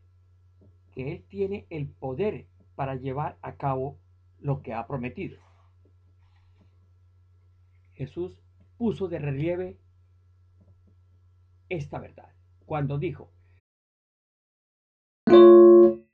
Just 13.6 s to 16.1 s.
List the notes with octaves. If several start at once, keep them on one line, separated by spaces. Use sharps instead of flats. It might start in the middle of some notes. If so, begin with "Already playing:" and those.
A3 F4 C#5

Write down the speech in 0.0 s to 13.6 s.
que Él tiene el poder para llevar a cabo lo que ha prometido. Jesús puso de relieve esta verdad cuando dijo,